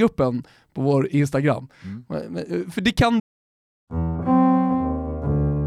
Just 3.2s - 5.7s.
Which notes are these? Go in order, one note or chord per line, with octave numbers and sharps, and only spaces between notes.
E2
F#3 C4
D#2
D2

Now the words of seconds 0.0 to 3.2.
upp en på vår Instagram. Mm. För det kan